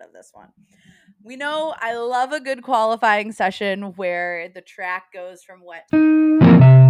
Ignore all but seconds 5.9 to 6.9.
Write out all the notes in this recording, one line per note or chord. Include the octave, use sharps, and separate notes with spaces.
D#4
E3 F3 A#3 C4 A#4
C3 E5